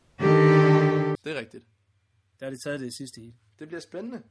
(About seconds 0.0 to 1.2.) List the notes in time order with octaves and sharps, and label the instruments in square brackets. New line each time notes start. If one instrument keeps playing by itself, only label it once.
[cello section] D3 D#3 G4 A4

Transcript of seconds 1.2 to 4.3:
Det er rigtigt. der har de taget det i sidste heat. Det bliver spændende.